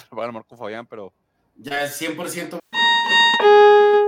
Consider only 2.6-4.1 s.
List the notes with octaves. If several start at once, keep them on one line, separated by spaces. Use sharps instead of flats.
A#5
A#5
G#4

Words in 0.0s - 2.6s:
le pagan Marco Fabián, pero. Ya es 100%